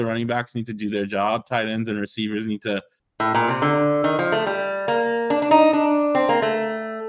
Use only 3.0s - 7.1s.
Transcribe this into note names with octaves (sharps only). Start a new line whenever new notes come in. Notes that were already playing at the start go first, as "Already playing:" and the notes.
A2
A#2
C3
D3
D#3
F3
A3
G3
A#3
D4
D4
D#4
D4
C4
A#3
A3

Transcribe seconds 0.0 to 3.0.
The running backs need to do their job. Tight ends and receivers need to